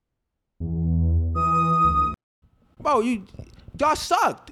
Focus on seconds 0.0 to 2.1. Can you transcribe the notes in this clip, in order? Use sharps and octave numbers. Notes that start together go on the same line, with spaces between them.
E2
E3 D#6
D2